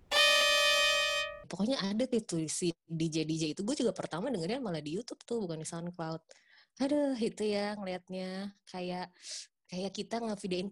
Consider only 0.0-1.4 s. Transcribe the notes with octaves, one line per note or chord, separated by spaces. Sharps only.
D5 D#5